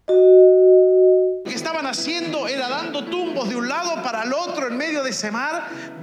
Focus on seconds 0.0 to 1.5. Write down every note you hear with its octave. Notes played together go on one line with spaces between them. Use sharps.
F#4 D#5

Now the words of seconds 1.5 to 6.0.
que estaban haciendo era dando tumbos de un lado para el otro en medio de ese mar,